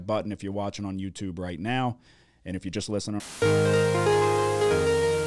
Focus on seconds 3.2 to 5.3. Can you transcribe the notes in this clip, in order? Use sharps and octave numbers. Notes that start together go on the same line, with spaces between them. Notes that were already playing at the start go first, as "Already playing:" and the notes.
G#2 D#3 A#4
C5
A#4
F4
G#4
C5
C5
G#4
F2 D#3 A#4
A#4
A#4